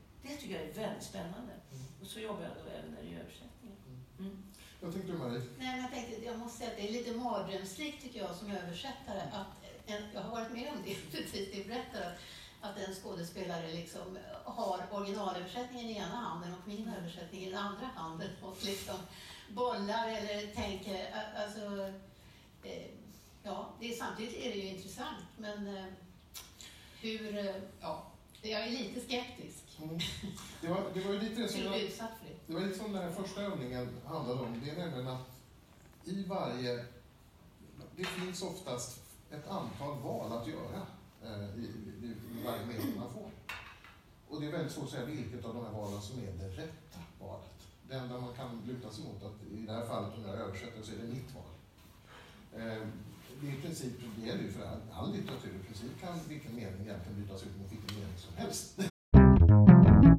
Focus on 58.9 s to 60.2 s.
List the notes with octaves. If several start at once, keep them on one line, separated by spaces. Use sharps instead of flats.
C#2 C3 G3
A#1 E2
G#2
C3 F3 G3
D1 E2 G#2
A#1 E3 C#4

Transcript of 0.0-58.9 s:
Det tycker jag är väldigt spännande. Och så jobbar jag då även när det är översättning. Mm. Vad tänkte du Marie? Nej, men jag, tänkte, jag måste säga att det är lite mardrömslikt tycker jag som översättare. Att en, jag har varit med om det, precis det du berättar. Att, att en skådespelare liksom har originalöversättningen i ena handen och min översättning i den andra handen och liksom bollar eller tänker. a- Alltså, eh, ja, det är, samtidigt är det ju intressant men eh, hur, eh, ja, jag är lite skeptisk. Mm. Det, var, det var ju lite som jag, det. det var lite som den här första övningen handlade om. Det är nämligen att i varje... Det finns oftast ett antal val att göra eh, i, i, i varje mening man får. Och det är väldigt svårt att säga vilket av de här valen som är det rätta valet. Det enda man kan luta sig mot att i det här fallet om jag översätter så är det mitt val. Eh, det är i princip, det gäller ju för all, all litteratur, i princip kan vilken mening egentligen bytas ut mot vilken mening som helst.